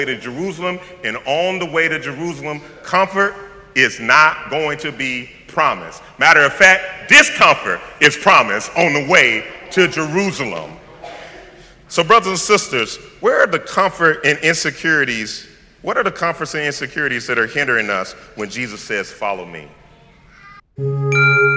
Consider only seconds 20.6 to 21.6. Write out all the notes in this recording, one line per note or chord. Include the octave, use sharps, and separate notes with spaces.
C#3 G#4
F6 D7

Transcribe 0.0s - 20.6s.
to Jerusalem and on the way to Jerusalem, comfort is not going to be promised. Matter of fact, discomfort is promised on the way to Jerusalem. So brothers and sisters, where are the comfort and insecurities? What are the comforts and insecurities that are hindering us when Jesus says, follow me?